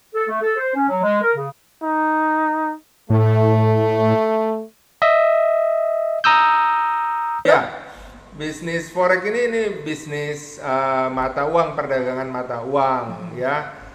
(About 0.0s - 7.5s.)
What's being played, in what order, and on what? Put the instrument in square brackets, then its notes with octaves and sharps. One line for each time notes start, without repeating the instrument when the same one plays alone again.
[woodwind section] A4
A3
A4
C5
C#4
F#3
G#3
A#4
C#3
[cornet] D#4
[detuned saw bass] A2 [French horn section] A3
[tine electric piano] D#5 E5
A#5 D#6 E6 G6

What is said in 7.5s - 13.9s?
Ya, bisnis forex ini ini bisnis uh, mata uang, perdagangan mata uang, ya.